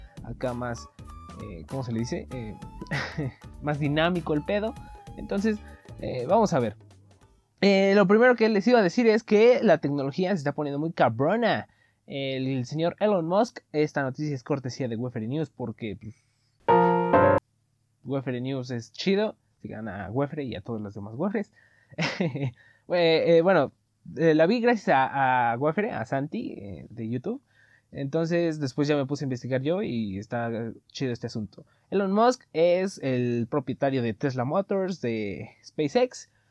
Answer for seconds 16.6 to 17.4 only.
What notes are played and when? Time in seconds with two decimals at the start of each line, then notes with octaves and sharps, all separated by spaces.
16.68 F3 A#4
17.13 G2 C5
17.23 C#5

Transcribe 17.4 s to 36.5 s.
pues, News es chido. Sigan a Wefere y a todos los demás Wefres. bueno, la vi gracias a, a Wefere, a Santi de YouTube. Entonces después ya me puse a investigar yo y está chido este asunto. Elon Musk es el propietario de Tesla Motors, de SpaceX